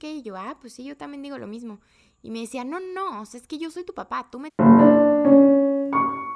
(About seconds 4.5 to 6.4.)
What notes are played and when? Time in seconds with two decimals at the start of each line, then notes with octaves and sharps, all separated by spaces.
4.59 F#1
4.79 D4
5.25 C#4
5.93 C#6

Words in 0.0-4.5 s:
qué. Y yo, ah, pues sí, yo también digo lo mismo. Y me decía, no, no, o sea, es que yo soy tu papá, tú me